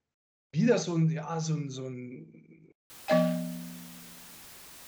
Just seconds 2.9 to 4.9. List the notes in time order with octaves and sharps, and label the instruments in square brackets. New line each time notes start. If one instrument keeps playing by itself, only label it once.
[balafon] F3 B3 D#5 G5